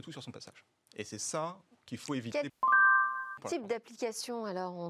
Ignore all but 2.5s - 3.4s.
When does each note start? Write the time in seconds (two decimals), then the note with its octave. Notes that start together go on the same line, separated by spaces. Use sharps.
2.63 C6
2.68 D6
2.72 G6